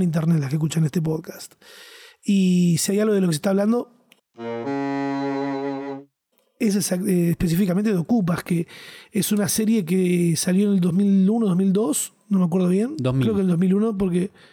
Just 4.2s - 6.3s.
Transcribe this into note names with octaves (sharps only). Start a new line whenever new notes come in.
A#2
C#3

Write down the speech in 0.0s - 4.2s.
internet las que escuchan este podcast. Y si hay algo de lo que se está hablando,